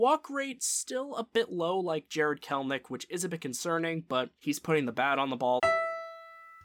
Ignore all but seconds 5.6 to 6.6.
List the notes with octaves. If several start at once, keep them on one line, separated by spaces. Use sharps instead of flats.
E5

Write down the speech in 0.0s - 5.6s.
Walk rate still a bit low, like Jarred Kelenic, which is a bit concerning, but he's putting the bat on the ball.